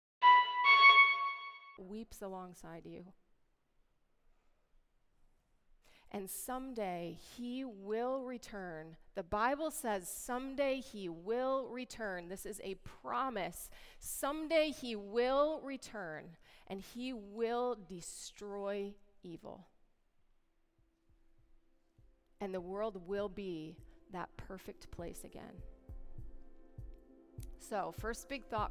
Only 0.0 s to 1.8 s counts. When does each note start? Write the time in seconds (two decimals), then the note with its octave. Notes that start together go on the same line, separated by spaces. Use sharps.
0.23 B5
0.66 C#6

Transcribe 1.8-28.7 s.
weeps alongside you. And someday he will return. The Bible says someday he will return. This is a promise. Someday he will return and he will destroy evil. And the world will be that perfect place again. So, first big thought